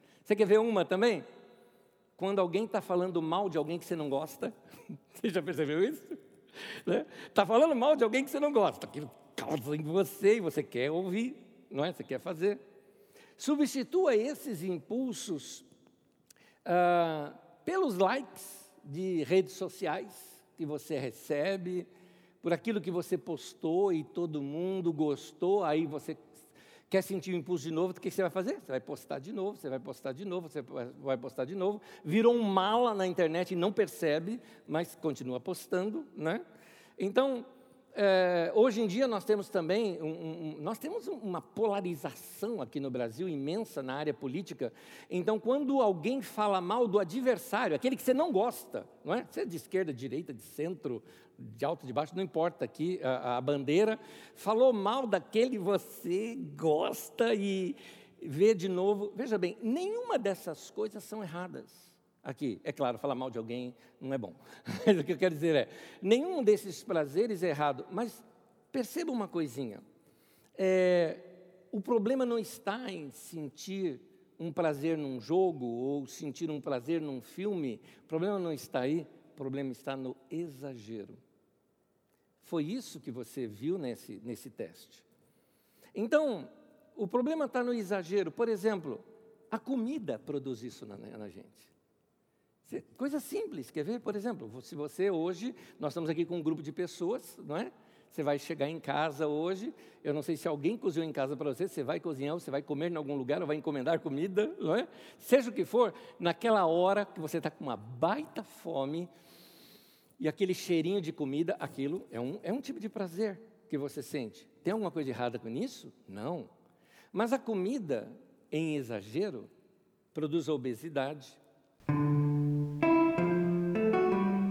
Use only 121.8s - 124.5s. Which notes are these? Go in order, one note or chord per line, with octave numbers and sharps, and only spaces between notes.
D3
E4
F3
A3
F#4
G3